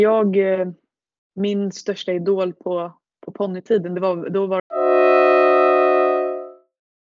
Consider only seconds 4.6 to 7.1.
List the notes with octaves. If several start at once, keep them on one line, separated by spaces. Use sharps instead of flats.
D4 F#4 C5 D#5 E5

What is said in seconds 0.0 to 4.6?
jag, eh, min största idol på, på ponnytiden, det var, då var